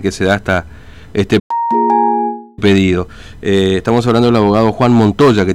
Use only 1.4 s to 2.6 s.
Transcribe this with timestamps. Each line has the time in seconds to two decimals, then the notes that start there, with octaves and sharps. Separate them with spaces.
1.50 A#5
1.71 A#3 F4 G#4 A#5
1.90 G#5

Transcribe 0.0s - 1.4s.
que se da esta este